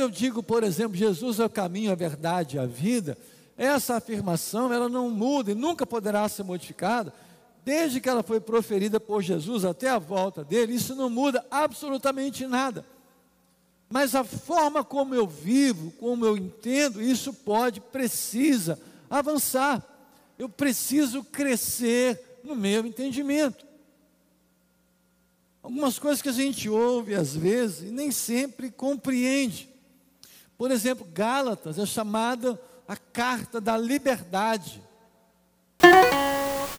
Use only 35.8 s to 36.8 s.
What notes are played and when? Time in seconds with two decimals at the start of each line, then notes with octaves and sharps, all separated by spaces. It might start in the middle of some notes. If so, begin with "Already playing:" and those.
35.83 F4
35.93 F#4
36.02 B4
36.12 C#4